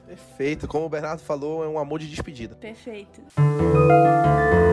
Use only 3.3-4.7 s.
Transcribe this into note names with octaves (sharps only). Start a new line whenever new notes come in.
D3
E2
D#6
F5
D4
D2
A6
F2